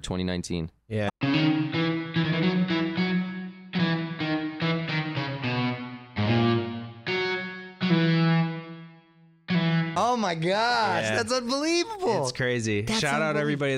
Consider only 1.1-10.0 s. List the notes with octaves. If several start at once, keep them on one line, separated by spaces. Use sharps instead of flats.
C#3
D#3
E3
E3
D#3
E3
F#3
E3
F#3
F#3
E3
D#3
E3
D#3
C#3
B2
G#2
A#2
F#3
F#3
E3
F#3
E3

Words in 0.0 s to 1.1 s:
2019. Yeah.